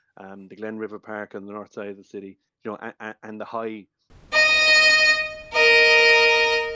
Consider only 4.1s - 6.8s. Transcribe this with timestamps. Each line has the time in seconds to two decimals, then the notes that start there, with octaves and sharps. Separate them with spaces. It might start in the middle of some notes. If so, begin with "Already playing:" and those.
4.33 D#5
5.54 A#4 D#5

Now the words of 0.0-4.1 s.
um, the Glen River Park on the north side of the city, you know, and, and the high